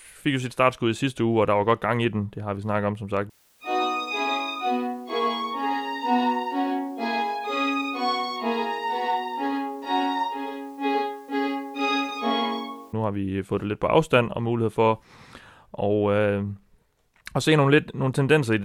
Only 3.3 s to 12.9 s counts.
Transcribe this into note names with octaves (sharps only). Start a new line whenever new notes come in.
B3 D#4 F#4 D#6
C#4 E4 G#4
B3 F#4
A#3 E4 G#4 C#6
C#4 G#4 A#5
B3 F#4
C#4 F#4
A#3 E4 G#4 G#5
C#4 G#4 D#6
B3 F#4 C#6
A#3 E4 G#4 A#5
B3 F#4
C#4 G#4
C#4 F#4 A#5
C#4 G#4
C#4 G#4
C#4 G#4
C#4 G#4 D#6
A#3 C#4 E4 G#4 C#6